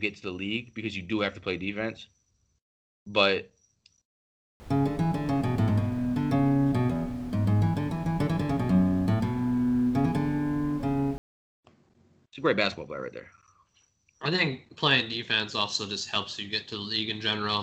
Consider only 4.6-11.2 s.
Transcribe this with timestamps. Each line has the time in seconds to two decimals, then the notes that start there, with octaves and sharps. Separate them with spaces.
4.70 C#3
4.85 D3
4.99 E3
5.14 D3
5.29 C#3
5.43 B2
5.58 A2
5.68 G#2
5.77 B2
6.16 D3
6.31 C#3
6.74 B2
6.89 E2
7.33 G#2
7.47 G#2
7.62 E3
7.77 D3
7.91 E3
8.06 E3
8.20 D3
8.29 E3
8.39 D3
8.49 C#3
8.59 B2
8.69 F#2
9.08 A2
9.22 B2
9.95 C#3
10.04 E3
10.15 D3
10.83 C#3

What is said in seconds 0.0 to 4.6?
get to the league because you do have to play defense. But